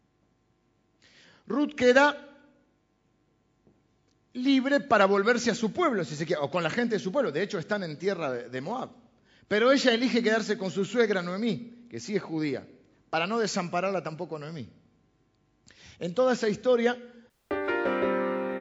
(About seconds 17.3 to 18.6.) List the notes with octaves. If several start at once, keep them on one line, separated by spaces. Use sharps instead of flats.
D4 G4
F4 A#4
G3 C4
G3 C4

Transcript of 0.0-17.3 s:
Ruth queda libre para volverse a su pueblo, si se quiere, o con la gente de su pueblo. De hecho, están en tierra de, Moab. Pero ella elige quedarse con su suegra Noemí, que sí es judía, para no desampararla tampoco Noemí. En toda esa historia